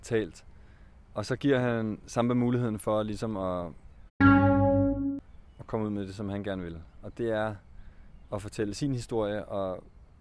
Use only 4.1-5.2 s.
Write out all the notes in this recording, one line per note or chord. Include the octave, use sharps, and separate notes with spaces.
G#1 G2 C#4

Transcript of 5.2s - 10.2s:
at komme ud med det, som han gerne vil. Og det er at fortælle sin historie, og